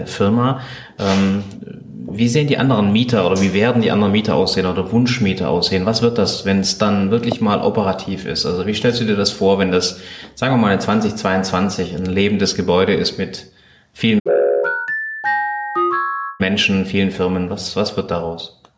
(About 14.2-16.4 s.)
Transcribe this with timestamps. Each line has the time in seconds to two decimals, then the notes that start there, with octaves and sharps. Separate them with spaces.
14.26 F#4 G#4 B4 C#5 D#5 F5
14.63 A#5 F6 F#6
14.88 A6
15.24 G#5 G6 A#6
15.75 F4 D#6
15.90 C6 C#6 E6 G#6